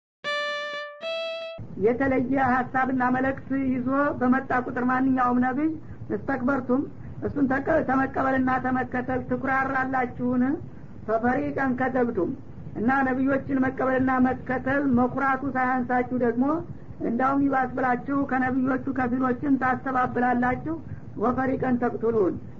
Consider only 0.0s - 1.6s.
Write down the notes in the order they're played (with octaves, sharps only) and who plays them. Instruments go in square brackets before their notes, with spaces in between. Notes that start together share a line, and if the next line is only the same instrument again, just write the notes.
[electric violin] D5
E5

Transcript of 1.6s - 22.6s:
የተለየ ሀሳብና መለክት ይዞ በመጣ ቁጥር ማንኛውም ነቢይ እስተክበርቱም እሱን ተመቀበልና ተመከተል ትኩራራላችሁን ፈፈሪቀን ከዘብቱም እና ነቢዮችን መቀበልና መከተል መኩራቱ ሳያንሳችሁ ደግሞ እንዳውም ይባስ ብላችሁ ከነቢዮቹ ከፊሎችን ታስተባብላላችሁ። ወፈሪቀን ተቅቱሉን